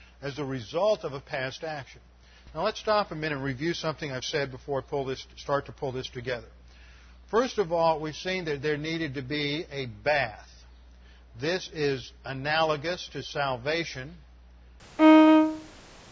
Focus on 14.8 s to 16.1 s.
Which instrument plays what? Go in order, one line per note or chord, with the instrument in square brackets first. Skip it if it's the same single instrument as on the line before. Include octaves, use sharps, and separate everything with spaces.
[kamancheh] D#4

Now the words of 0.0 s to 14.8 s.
as a result of a past action. Now let's stop a minute and review something I've said before I pull this, start to pull this together. First of all, we've seen that there needed to be a bath. This is analogous to salvation.